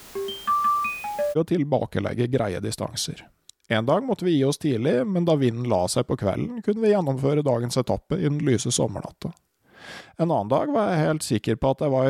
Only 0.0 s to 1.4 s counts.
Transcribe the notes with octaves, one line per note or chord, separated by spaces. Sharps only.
G4
G7
D6
D6
D#7
G#5
D5